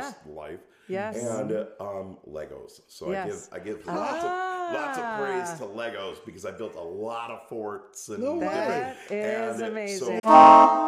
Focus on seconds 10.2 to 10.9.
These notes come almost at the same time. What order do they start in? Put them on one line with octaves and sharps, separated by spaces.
A3 D#4 C4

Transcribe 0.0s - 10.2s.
this life. Yes. And um, Legos. So Yes. I give I give lots Ah. of lots of praise to Legos because I built a lot of forts and No. That is and amazing.